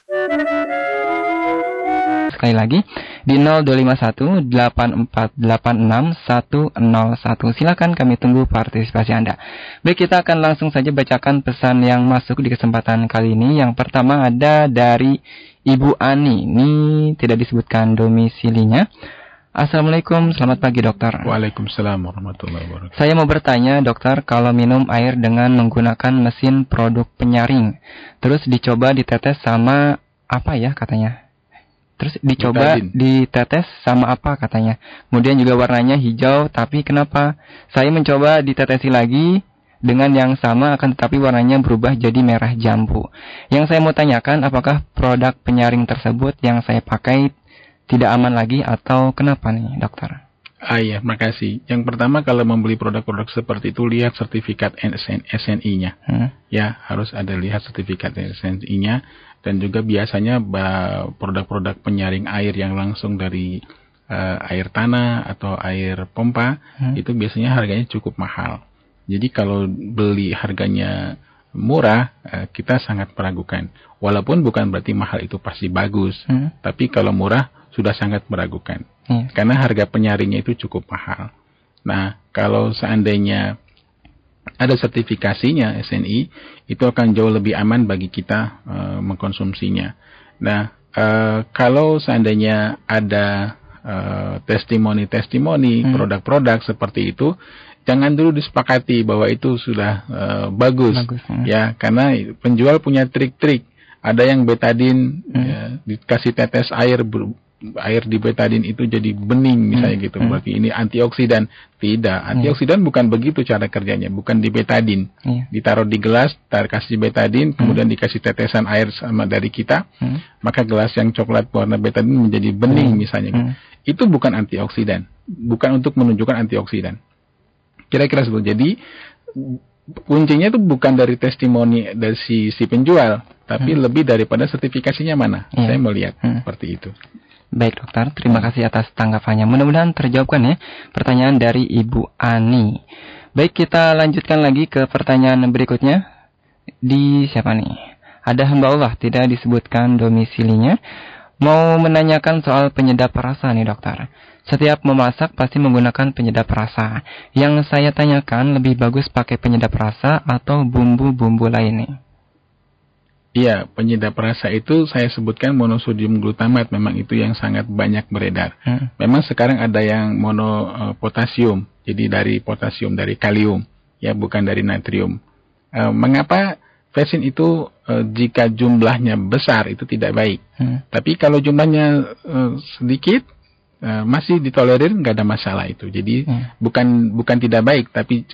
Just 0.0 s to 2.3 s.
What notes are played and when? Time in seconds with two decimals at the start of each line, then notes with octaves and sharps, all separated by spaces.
0.10 F#4 D5
0.29 D4 E5
0.36 D#5
0.44 D4 E5
0.67 C#5 F5
0.87 G#4
1.07 E4
1.26 E4
1.45 B4
1.64 F#4
1.84 D#4 F#5
2.03 D#4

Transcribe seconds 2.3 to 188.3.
sekali lagi di 0251 8486 101. Silakan kami tunggu partisipasi Anda. Baik, kita akan langsung saja bacakan pesan yang masuk di kesempatan kali ini. Yang pertama ada dari Ibu Ani. Ini tidak disebutkan domisilinya. Assalamualaikum, selamat pagi dokter. Waalaikumsalam warahmatullahi wabarakatuh. Saya mau bertanya dokter, kalau minum air dengan menggunakan mesin produk penyaring, terus dicoba ditetes sama apa ya katanya? Terus dicoba Betadine. ditetes sama apa katanya? Kemudian juga warnanya hijau, tapi kenapa? Saya mencoba ditetesi lagi dengan yang sama akan tetapi warnanya berubah jadi merah jambu. Yang saya mau tanyakan apakah produk penyaring tersebut yang saya pakai tidak aman lagi atau kenapa nih dokter? Ah iya, makasih. Yang pertama kalau membeli produk-produk seperti itu lihat sertifikat SN SNI-nya. Hmm. Ya, harus ada lihat sertifikat SNI-nya dan juga biasanya produk-produk penyaring air yang langsung dari eh, air tanah atau air pompa Hmm. itu biasanya harganya cukup mahal. Jadi kalau beli harganya murah, eh, kita sangat meragukan. Walaupun bukan berarti mahal itu pasti bagus, Hmm. tapi kalau murah sudah sangat meragukan Iya. karena harga penyaringnya itu cukup mahal. Nah, kalau seandainya ada sertifikasinya SNI, itu akan jauh lebih aman bagi kita eh, mengkonsumsinya. Nah, eh, kalau seandainya ada eh, testimoni-testimoni Hmm. produk-produk seperti itu, jangan dulu disepakati bahwa itu sudah eh, bagus, Bagus, hmm. ya, karena penjual punya trik-trik. Ada yang betadin Hmm. ya, dikasih tetes air ber- air di betadin itu jadi bening misalnya Hmm, gitu. hmm. Berarti ini antioksidan. Tidak, antioksidan bukan begitu cara kerjanya, bukan di betadin. Iya. Ditaruh di gelas, tar kasih betadin, kemudian dikasih tetesan air sama dari kita, Hmm. maka gelas yang coklat warna betadin menjadi bening misalnya. gitu. Hmm. Itu bukan antioksidan, bukan untuk menunjukkan antioksidan. Kira-kira seperti jadi kuncinya itu bukan dari testimoni dari si, si penjual, tapi lebih daripada sertifikasinya mana. Hmm. Saya melihat Hmm. seperti itu. Baik dokter, terima kasih atas tanggapannya. Mudah-mudahan terjawabkan ya pertanyaan dari Ibu Ani. Baik, kita lanjutkan lagi ke pertanyaan berikutnya. Di siapa nih? Ada hamba Allah, tidak disebutkan domisilinya. Mau menanyakan soal penyedap rasa nih dokter. Setiap memasak pasti menggunakan penyedap rasa. Yang saya tanyakan lebih bagus pakai penyedap rasa atau bumbu-bumbu lain nih? Iya, penyedap rasa itu saya sebutkan monosodium glutamat memang itu yang sangat banyak beredar. Hmm. Memang sekarang ada yang monopotasium, jadi dari potasium, dari kalium, ya bukan dari natrium. Eh, mengapa versin itu eh, jika jumlahnya besar itu tidak baik, Hmm. tapi kalau jumlahnya eh, sedikit eh, masih ditolerir nggak ada masalah itu. Jadi Hmm. bukan bukan tidak baik, tapi